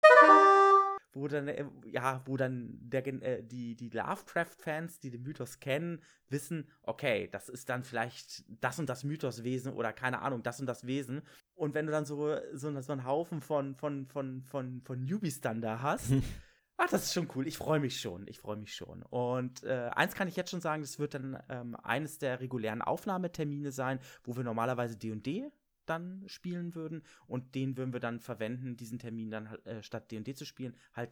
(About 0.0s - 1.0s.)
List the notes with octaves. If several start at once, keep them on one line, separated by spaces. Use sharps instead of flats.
D#5
B4
D5
D#4
G4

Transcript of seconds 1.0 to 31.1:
wo dann, äh, ja, wo dann der, äh, die, die Lovecraft-Fans, die den Mythos kennen, wissen, okay, das ist dann vielleicht das und das Mythoswesen oder keine Ahnung, das und das Wesen. Und wenn du dann so, so, so einen Haufen von, von, von, von, von Newbies dann da hast, Ach, das ist schon cool. Ich freue mich schon. Ich freue mich schon. Und äh, eins kann ich jetzt schon sagen, das wird dann ähm, eines der regulären Aufnahmetermine sein, wo wir normalerweise D&D dann spielen würden und den würden wir dann verwenden, diesen Termin dann halt, äh, statt D&D zu spielen, halt